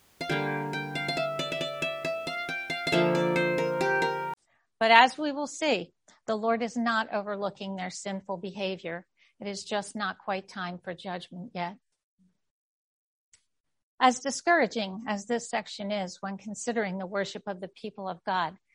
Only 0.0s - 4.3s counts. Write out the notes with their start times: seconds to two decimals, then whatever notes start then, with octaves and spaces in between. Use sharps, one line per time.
0.21 F5
0.29 D3 G3 A#3 G5
0.73 G5
0.95 F5
1.08 F5
1.17 E5
1.39 D5
1.52 E5
1.61 D5
1.82 E5
2.05 E5
2.27 F5
2.49 G5
2.70 F5
2.87 F5
2.92 D3 F3 A#3 E5
3.15 D5
3.36 C5
3.58 A#4
3.81 G4
4.02 A#4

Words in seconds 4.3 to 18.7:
But as we will see, the Lord is not overlooking their sinful behavior. It is just not quite time for judgment yet. As discouraging as this section is when considering the worship of the people of God,